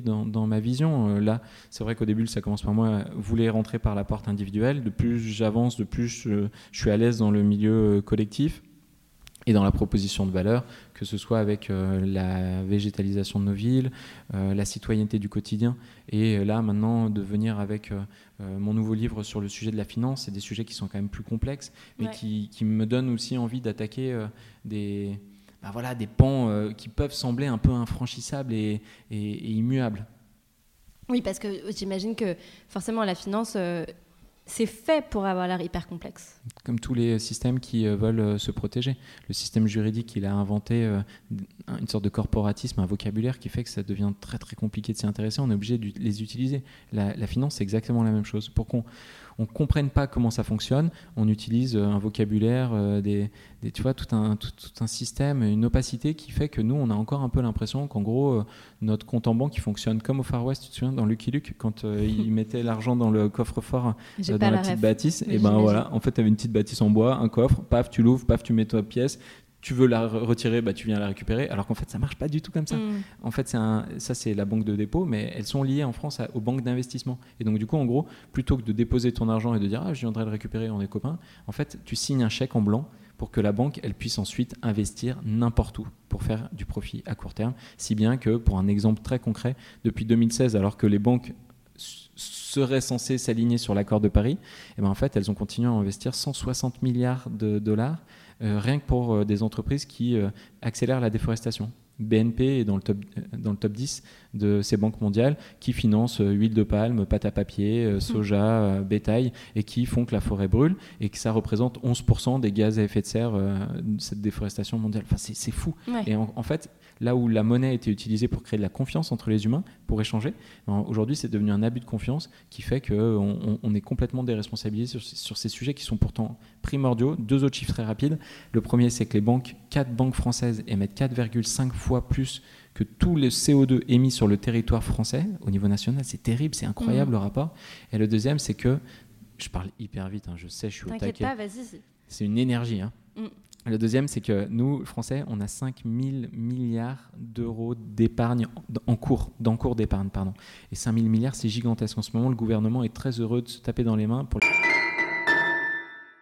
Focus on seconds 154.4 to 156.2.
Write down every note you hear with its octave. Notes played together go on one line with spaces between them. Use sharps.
D7
B6
C7
B6
A6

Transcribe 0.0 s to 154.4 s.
dans, dans ma vision. Euh, là, c'est vrai qu'au début, ça commence par moi, voulais rentrer par la porte individuelle. De plus j'avance, de plus je, suis à l'aise dans le milieu euh, collectif et dans la proposition de valeur, que ce soit avec la végétalisation de nos villes, la citoyenneté du quotidien, et là maintenant de venir avec mon nouveau livre sur le sujet de la finance, c'est des sujets qui sont quand même plus complexes, mais qui, qui, me donnent aussi envie d'attaquer des, bah voilà, des pans euh, qui peuvent sembler un peu infranchissables et, immuables. Oui, parce que j'imagine que forcément la finance, euh, c'est fait pour avoir l'air hyper complexe. Comme tous les systèmes qui euh, veulent se protéger. Le système juridique, il a inventé une sorte de corporatisme, un vocabulaire qui fait que ça devient très très compliqué de s'y intéresser. On est obligé de les utiliser. La, la finance, c'est exactement la même chose. Pour qu'on on comprenne pas comment ça fonctionne, on utilise euh, un vocabulaire, euh, des, tu vois, tout un, tout, un système, une opacité qui fait que nous, on a encore un peu l'impression qu'en gros, euh, notre compte en banque, il fonctionne comme au Far West, tu te souviens, dans Lucky Luke, quand il mettait l'argent dans le coffre-fort dans la, petite bâtisse, et ben voilà, en fait, tu avais une petite bâtisse en bois, un coffre, paf, tu l'ouvres, paf, tu mets ta pièce, tu veux la retirer, bah, tu viens la récupérer. Alors qu'en fait, ça marche pas du tout comme ça. Mm. En fait, un, ça, c'est la banque de dépôt, mais elles sont liées en France aux banques d'investissement. Et donc, du coup, en gros, plutôt que de déposer ton argent et de dire, ah, je viendrai le récupérer, on est copains, en fait, tu signes un chèque en blanc pour que la banque, elle puisse ensuite investir n'importe où pour faire du profit à court terme. Si bien que, pour un exemple très concret, depuis 2016, alors que les banques seraient censées s'aligner sur l'accord de Paris, et eh ben en fait, elles ont continué à investir 160 milliards de dollars rien que pour euh, des entreprises qui euh, accélèrent la déforestation. BNP est dans le top, dans le top 10 de ces banques mondiales qui financent huile de palme, pâte à papier, soja, bétail et qui font que la forêt brûle et que ça représente 11% des gaz à effet de serre de cette déforestation mondiale. Enfin, c'est fou. Et en, fait, là où la monnaie a été utilisée pour créer de la confiance entre les humains, pour échanger, ben, aujourd'hui c'est devenu un abus de confiance qui fait qu'on on est complètement déresponsabilisé sur, sur, ces sujets qui sont pourtant primordiaux. Deux autres chiffres très rapides. Le premier c'est que les banques, quatre banques françaises émettent 4,5 fois plus que tous les CO2 émis sur le territoire français au niveau national. C'est terrible, c'est incroyable mmh. le rapport. Et le deuxième c'est que, je parle hyper vite, hein, je sais, je suis au taquet. pas, vas-y. C'est une énergie. Hein. Mmh. Le deuxième, c'est que nous, Français, on a 5 000 milliards d'euros d'épargne en cours, d'encours d'épargne, pardon. Et 5 000 milliards, c'est gigantesque. En ce moment, le gouvernement est très heureux de se taper dans les mains pour